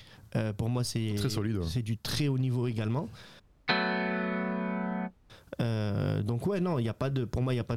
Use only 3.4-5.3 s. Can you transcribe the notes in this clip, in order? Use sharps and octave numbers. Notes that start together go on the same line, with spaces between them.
F#3 A3 B3